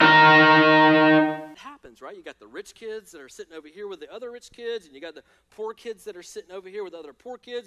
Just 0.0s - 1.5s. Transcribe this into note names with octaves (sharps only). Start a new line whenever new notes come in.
D#4 A#4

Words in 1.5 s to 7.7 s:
happens, right? You got the rich kids that are sitting over here with the other rich kids, and you got the poor kids that are sitting over here with other poor kids,